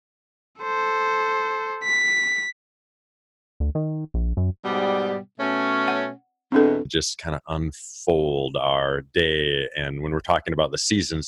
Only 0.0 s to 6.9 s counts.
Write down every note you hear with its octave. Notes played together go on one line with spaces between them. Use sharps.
A4 C5
B6
D2
D#3
A#1
F#2
G#2 B2 G3
B2 A3 C#4
F#5
E2 B2 C4 D4 A4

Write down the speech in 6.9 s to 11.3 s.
just kind of unfold our day. And when we're talking about the seasons